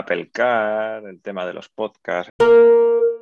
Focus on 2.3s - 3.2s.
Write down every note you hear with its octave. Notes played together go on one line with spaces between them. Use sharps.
A#3 A#4